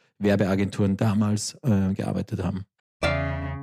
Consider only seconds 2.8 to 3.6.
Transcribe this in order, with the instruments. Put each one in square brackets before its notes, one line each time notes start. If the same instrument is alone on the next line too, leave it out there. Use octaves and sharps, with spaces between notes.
[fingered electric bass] E2 [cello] C#3 [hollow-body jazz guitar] D5 E5 F5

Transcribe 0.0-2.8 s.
Werbeagenturen damals äh, gearbeitet haben.